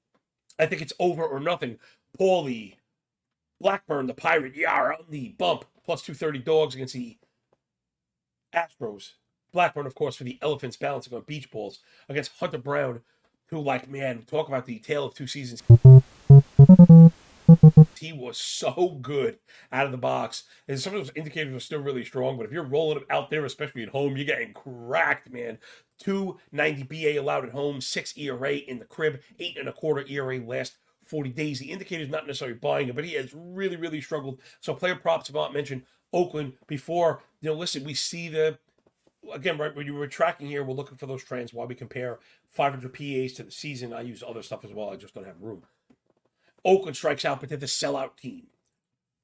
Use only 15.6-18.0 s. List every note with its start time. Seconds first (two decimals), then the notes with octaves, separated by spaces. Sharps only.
15.70 A#2
15.85 C3
16.30 C#3
16.59 C#3
16.69 F#3
16.79 F3
16.89 E3
17.49 E3
17.63 D#3
17.77 D#3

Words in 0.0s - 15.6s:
I think it's over or nothing. Paulie, Blackburn, the Pirate, Yara on the bump, plus 230 dogs against the Astros. Blackburn, of course, for the Elephants balancing on beach balls against Hunter Brown. who, like, man, talk about the tale of two seasons.